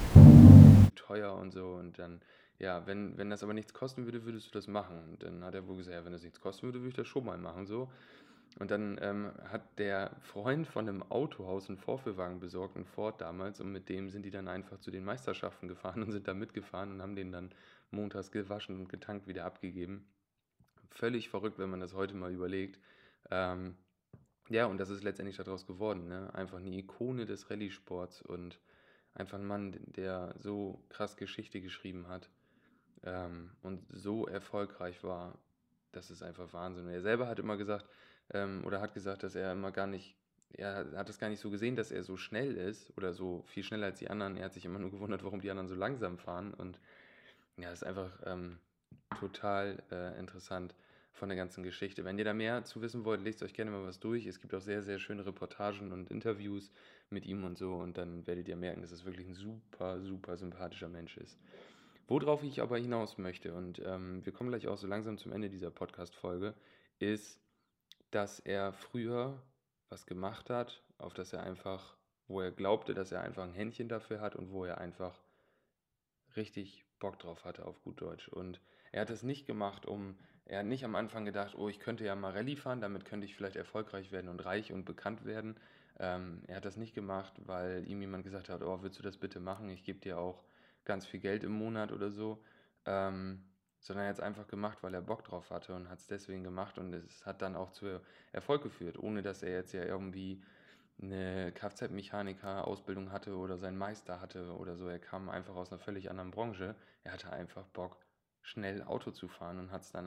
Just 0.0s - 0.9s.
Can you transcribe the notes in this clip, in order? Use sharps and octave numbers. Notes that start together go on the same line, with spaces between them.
G2 D3 A3 C4
A#3 D4
A#3 D4
G2 D3 A3 C4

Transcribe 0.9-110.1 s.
teuer und so. Und dann ja, wenn, wenn das aber nichts kosten würde, würdest du das machen. Und dann hat er wohl gesagt, ja, wenn das nichts kosten würde, würde ich das schon mal machen, so. Und dann ähm, hat der Freund von einem Autohaus einen Vorführwagen besorgt, einen Ford damals, und mit dem sind die dann einfach zu den Meisterschaften gefahren und sind da mitgefahren und haben den dann montags gewaschen und getankt wieder abgegeben. Völlig verrückt, wenn man das heute mal überlegt. Ähm, ja, und das ist letztendlich daraus geworden. Ne? Einfach eine Ikone des Rallye-Sports und einfach ein Mann, der so krass Geschichte geschrieben hat ähm, und so erfolgreich war. Das ist einfach Wahnsinn. Und er selber hat immer gesagt, ähm, oder hat gesagt, dass er immer gar nicht, er hat es gar nicht so gesehen, dass er so schnell ist oder so viel schneller als die anderen. Er hat sich immer nur gewundert, warum die anderen so langsam fahren. Und ja, ist einfach ähm, total äh, interessant von der ganzen Geschichte. Wenn ihr da mehr zu wissen wollt, lest euch gerne mal was durch. Es gibt auch sehr, sehr schöne Reportagen und Interviews mit ihm und so. Und dann werdet ihr merken, dass es wirklich ein super, super sympathischer Mensch ist. Worauf ich aber hinaus möchte, und ähm, wir kommen gleich auch so langsam zum Ende dieser Podcast-Folge, ist, dass er früher was gemacht hat, auf das er einfach, wo er glaubte, dass er einfach ein Händchen dafür hat und wo er einfach richtig Bock drauf hatte, auf gut Deutsch. Und er hat es nicht gemacht, um er hat nicht am Anfang gedacht, oh, ich könnte ja mal Rallye fahren, damit könnte ich vielleicht erfolgreich werden und reich und bekannt werden. Ähm, er hat das nicht gemacht, weil ihm jemand gesagt hat, oh, willst du das bitte machen? Ich gebe dir auch ganz viel Geld im Monat oder so. Ähm, sondern er hat es einfach gemacht, weil er Bock drauf hatte und hat es deswegen gemacht und es hat dann auch zu Erfolg geführt, ohne dass er jetzt ja irgendwie eine Kfz-Mechaniker-Ausbildung hatte oder seinen Meister hatte oder so. Er kam einfach aus einer völlig anderen Branche. Er hatte einfach Bock, schnell Auto zu fahren und hat es dann